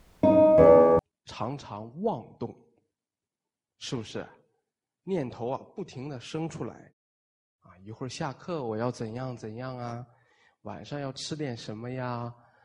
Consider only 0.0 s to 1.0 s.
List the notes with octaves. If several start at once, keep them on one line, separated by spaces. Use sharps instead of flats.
D#4
E2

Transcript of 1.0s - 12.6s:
常常妄动，是不是？念头啊，不停的生出来，啊，一会儿下课我要怎样怎样啊？晚上要吃点什么呀？